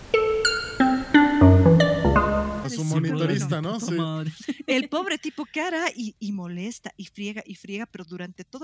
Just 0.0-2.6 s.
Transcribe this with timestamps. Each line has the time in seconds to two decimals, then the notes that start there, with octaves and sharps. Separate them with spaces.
0.14 A4
0.45 F6
0.80 C4
1.14 D4
1.41 F#2
1.65 E3
1.80 D5
2.05 C#2
2.16 G#3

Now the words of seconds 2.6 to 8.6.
A es su monitorista, bueno. ¿no? Sí. El pobre tipo que hará y, y molesta y friega y friega, pero durante todo